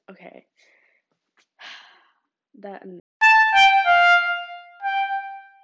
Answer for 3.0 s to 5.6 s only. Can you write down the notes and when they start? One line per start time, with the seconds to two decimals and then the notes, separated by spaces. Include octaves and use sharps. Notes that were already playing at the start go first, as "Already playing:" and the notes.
3.23 A5
3.54 G5
3.87 F5
4.83 G5